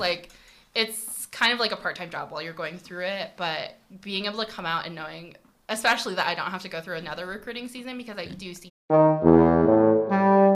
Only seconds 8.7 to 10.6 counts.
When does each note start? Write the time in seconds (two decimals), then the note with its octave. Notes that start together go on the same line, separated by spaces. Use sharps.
8.88 D#3
9.21 E2
9.64 A2
10.08 G3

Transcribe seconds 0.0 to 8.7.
Like, it's kind of like a part time job while you're going through it, but being able to come out and knowing, especially that I don't have to go through another recruiting season because I do see